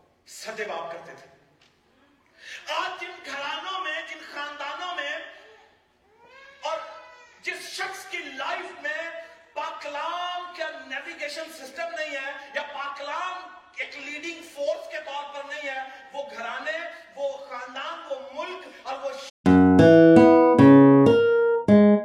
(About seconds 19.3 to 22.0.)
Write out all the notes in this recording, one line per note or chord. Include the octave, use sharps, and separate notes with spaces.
F#2
E3
B3
C#3
A#4
G#3